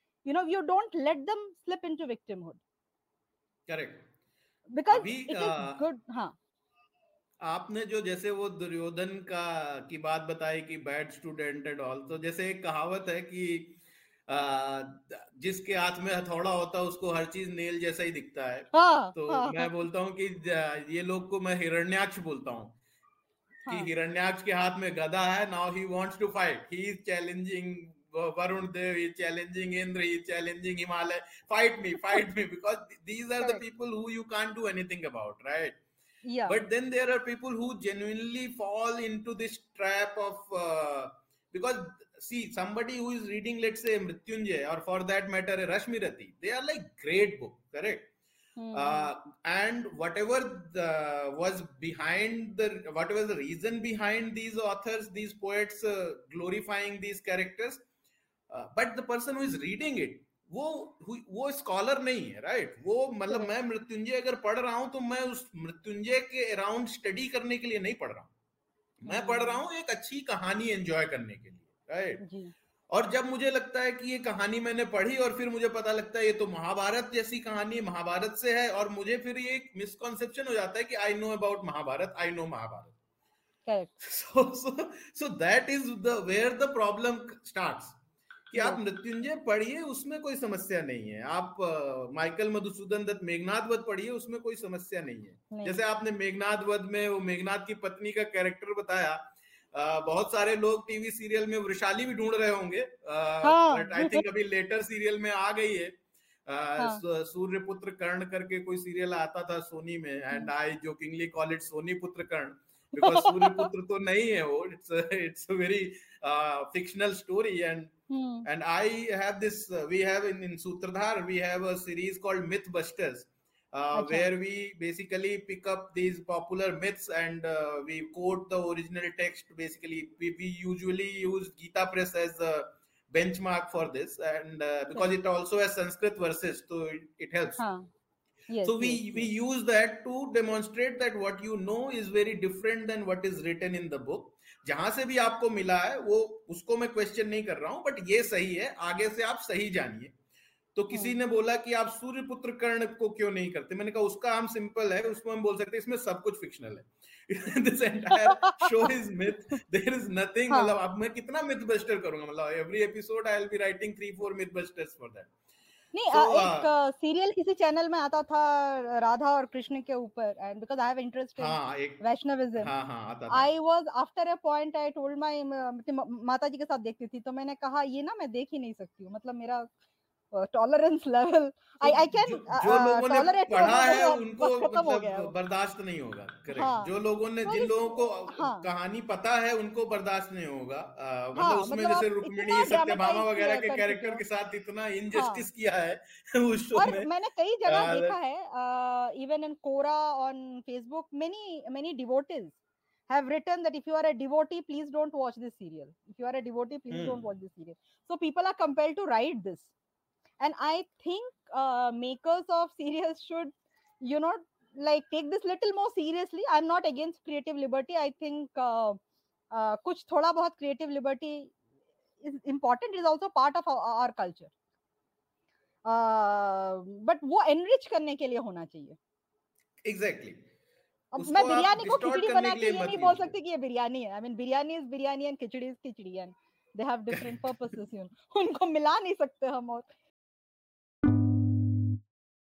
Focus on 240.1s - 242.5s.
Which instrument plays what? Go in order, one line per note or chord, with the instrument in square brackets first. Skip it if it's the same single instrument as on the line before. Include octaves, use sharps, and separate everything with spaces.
[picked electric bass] G#2 B3 D4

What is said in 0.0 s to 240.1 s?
You know you don't let them slip into victimhood correct because it is good हाँ। आपने जो जैसे वो दुर्योधन का की बात बताई कि बैड स्टूडेंट एंड ऑल तो जैसे एक कहावत है कि जिसके हाथ में हथौड़ा होता है उसको हर चीज़ नेल जैसा ही दिखता है। हाँ, तो हाँ, मैं बोलता हूँ कि ये लोग को मैं हिरण्याक्ष बोलता हूँ। हाँ, कि हिरण्याक्ष के हाथ में गदा है now he wants to fight he is challenging Varun Dev he challenging Indra he challenging Himalaya. Fight me fight me because these are the people who you can't do anything about right yeah. But then there are people who genuinely fall into this trap of uh, because see somebody who is reading let's say mrityunjay or for that matter rashmirati they are like great book correct mm. uh, and whatever the, was behind the whatever the reason behind these authors these poets uh, glorifying these characters uh, but the person who is reading it वो वो scholar नहीं है right वो मतलब मैं मृत्युंजय अगर पढ़ रहा हूँ तो मैं उस मृत्युंजय के अराउंड स्टडी करने के लिए नहीं पढ़ रहा हूँ मैं पढ़ रहा हूँ एक अच्छी कहानी एंजॉय करने के लिए राइट और जब मुझे लगता है कि ये कहानी मैंने पढ़ी और फिर मुझे पता लगता है ये तो महाभारत जैसी कहानी महाभारत से है और मुझे फिर ये मिसकॉन्सेप्शन हो जाता है कि I know about Mahabharata I know Mahabharata. So so so that is the where the problem starts कि आप मृत्युंजय पढ़िए उसमें कोई समस्या नहीं है। आप माइकल मधुसूदन दत्त मेघनाथ वध पढ़िए उसमें कोई समस्या नहीं है। नहीं। जैसे आपने मेघनाथ वध में वो मेघनाथ की पत्नी का कैरेक्टर बताया बहुत सारे लोग टीवी सीरियल में वृशाली भी ढूंढ रहे होंगे। बट आई थिंक अभी लेटर सीरियल में आ गई है। हाँ. सूर्य पुत्र कर्ण करके कोई सीरियल आता था सोनी में and I jokingly call it Sony पुत्र कर्ण बिकॉज़ सूर्य पुत्र तो नहीं है वो it's it's a very fictional story and and I have this we have in in Sutradhar we have a series called myth busters uh, okay. where we basically pick up these popular myths and uh, we quote the original text. Basically, we, we usually use Gita Press as a benchmark for this, and uh, because it also has Sanskrit verses, so it, it helps. Huh. Yes, so we yes, we yes. use that to demonstrate that what you know is very different than what is written in the book जहाँ से भी आपको मिला है वो उसको मैं question नहीं कर रहा हूँ बट ये सही है आगे से आप सही जानिए तो किसी हाँ। ने बोला कि आप सूर्य पुत्र कर्ण को क्यों नहीं करते? मैंने कहा उसका हम सिंपल है उसको हम बोल सकते हैं इसमें सब कुछ फिक्शनल है। This entire show is myth there is nothing मतलब अब मैं कितना मिथ बस्टर करूँगा? मतलब every episode I will be writing 3 4 myth busters for that नहीं so, एक सीरियल uh, किसी चैनल में आता था राधा और कृष्ण के ऊपर and because I have interest in Vaishnavism. हाँ हाँ आता था। I was after a point I told my माता जी के साथ देखती थी तो मैंने कहा ये ना मैं देख ही नहीं सकती हूँ। मतलब मेरा tolerance level I I can जो लोगों ने पढ़ा है उनको मतलब बर्दाश्त नहीं होगा। करेक्ट हाँ, जो लोगों ने तो जिन लोगों को हाँ, कहानी पता है उनको बर्दाश्त नहीं होगा। आ, मतलब हाँ, उसमें मतलब जैसे रुक्मिणी सत्यभामा वगैरह के कैरेक्टर के साथ इतना इनजस्टिस हाँ, किया है उस शो में। मैंने कई जगह देखा है even in Quora on Facebook many many devotees have written that if you are a devotee please don't watch this serial. If you are a devotee please hmm. don't watch this serial. So people are compelled to write this. and i think uh, makers of serials should you know like take this little more seriously i'm not against creative liberty i think uh, uh, kuch thoda bahut creative liberty is important it is also part of our, our culture but वो enrich करने के लिए होना चाहिए exactly अब मैं बिरयानी को खिचड़ी बना के ये नहीं बोल सकती कि ये बिरयानी है I mean biryani is biryani and khichdi is khichdi and they have different purposes you उनको मिला नहीं सकते हम और